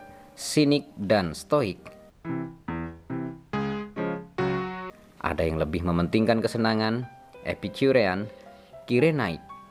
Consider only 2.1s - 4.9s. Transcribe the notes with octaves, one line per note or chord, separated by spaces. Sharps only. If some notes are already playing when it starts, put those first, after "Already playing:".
C3 E3
E2
C3 E3
C#2 G#3 G#4
C#3 F3 G#3 C#4
C#2 F#3 F#4